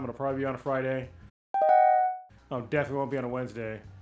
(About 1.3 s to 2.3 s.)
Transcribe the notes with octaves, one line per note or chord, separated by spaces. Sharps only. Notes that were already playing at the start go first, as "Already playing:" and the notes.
G5
D#5
F#5